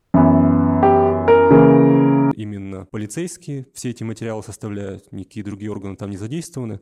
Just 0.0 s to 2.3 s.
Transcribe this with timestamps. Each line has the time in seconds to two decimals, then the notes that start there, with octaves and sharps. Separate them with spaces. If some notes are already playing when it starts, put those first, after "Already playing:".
0.14 F#2 E3 B3
0.83 G4
1.28 A#4
1.51 C#3 E3 A#3